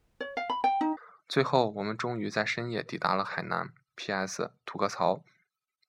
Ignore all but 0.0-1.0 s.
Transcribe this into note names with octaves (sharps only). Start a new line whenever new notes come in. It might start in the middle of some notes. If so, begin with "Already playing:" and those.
C#5
F5
B5
G5
D#4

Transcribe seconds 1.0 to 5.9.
最后我们终于在深夜抵达了海南。P.S. 吐个槽。